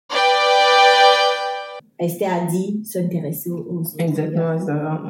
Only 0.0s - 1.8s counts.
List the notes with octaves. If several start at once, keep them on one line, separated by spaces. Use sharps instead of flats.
B4 D5 G5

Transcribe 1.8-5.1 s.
Esther a dit, s'intéresser aux autres. Exactement, ça.